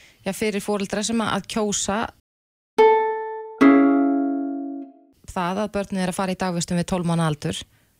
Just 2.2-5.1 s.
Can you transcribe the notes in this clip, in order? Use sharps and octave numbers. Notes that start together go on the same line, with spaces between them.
A4
C#4 E4 G#4 F5